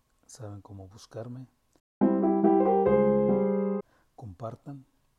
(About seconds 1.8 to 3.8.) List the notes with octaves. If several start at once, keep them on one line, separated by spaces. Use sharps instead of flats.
G3 C4 E4
E4 G4
G3 E4 G4
C5
G4 A#4
C#2 G#4 C5
G3